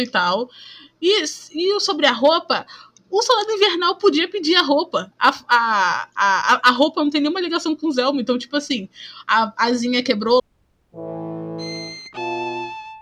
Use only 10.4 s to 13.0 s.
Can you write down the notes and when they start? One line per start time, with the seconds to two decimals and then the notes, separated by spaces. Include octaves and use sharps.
10.94 A2 E3
11.60 C7
12.15 B2 F4 A5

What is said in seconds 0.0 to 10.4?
e tal. E, e sobre a roupa, o Soldado Invernal podia pedir a roupa. A, a, a, a roupa não tem nenhuma ligação com o Zelmo. Então, tipo assim, a asinha quebrou